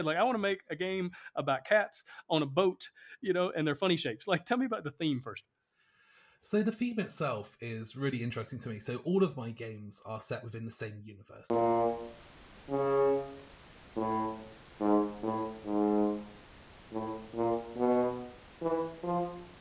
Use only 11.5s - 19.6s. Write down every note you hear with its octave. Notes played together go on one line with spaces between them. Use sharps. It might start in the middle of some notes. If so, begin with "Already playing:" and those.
Already playing: A#2
C#3
A2
G#2
A2
G#2
A2
A#2
B2
E3
F3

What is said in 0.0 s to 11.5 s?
Like I want to make a game about cats on a boat, you know, and their funny shapes. Like tell me about the theme first. So the theme itself is really interesting to me. So all of my games are set within the same universe.